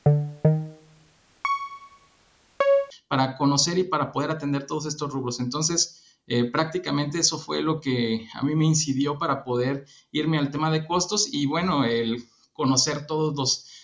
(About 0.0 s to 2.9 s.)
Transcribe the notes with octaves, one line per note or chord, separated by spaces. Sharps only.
D3
D#3
C#6
C#5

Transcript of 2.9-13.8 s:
para conocer y para poder atender todos estos rubros. Entonces, eh, prácticamente eso fue lo que a mí me incidió para poder irme al tema de costos y bueno, el conocer todos los